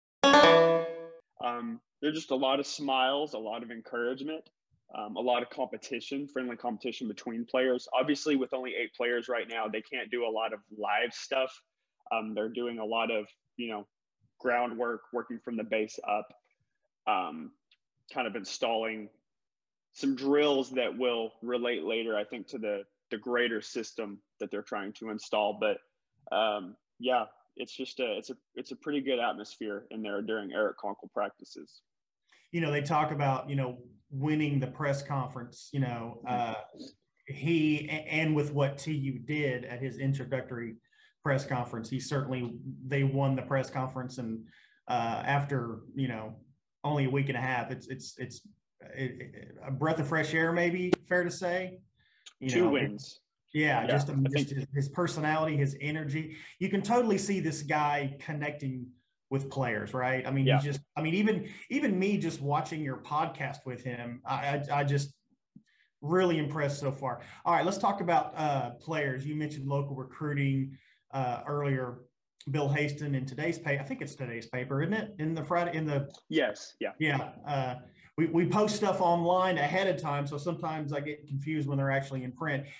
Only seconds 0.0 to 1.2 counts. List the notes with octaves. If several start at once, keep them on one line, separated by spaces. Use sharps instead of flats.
C#4
D4
E3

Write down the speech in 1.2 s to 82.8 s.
Um, there's just a lot of smiles, a lot of encouragement um, a lot of competition, friendly competition between players. Obviously, with only eight players right now, they can't do a lot of live stuff. Um, they're doing a lot of, you know, groundwork, working from the base up, um, kind of installing some drills that will relate later, I think, to the the greater system that they're trying to install. But um, yeah, it's just a it's a it's a pretty good atmosphere in there during Eric Konkol practices you know, they talk about, you know, winning the press conference, you know, uh, he and with what TU did at his introductory press conference, he certainly they won the press conference, and uh, after you know only a week and a half, it's it's it's a breath of fresh air, maybe fair to say. You Two know, wins. Yeah, yeah, just, mean, just his, his personality, his energy. You can totally see this guy connecting with players, right? I mean, yeah. just, I mean, even even me just watching your podcast with him, I, I, I just really impressed so far. All right, let's talk about uh, players. You mentioned local recruiting uh, earlier. Bill Haisten in today's paper. I think it's today's paper, isn't it? In the Friday, in the yes, yeah, yeah. Uh, we, we post stuff online ahead of time, so sometimes I get confused when they're actually in print.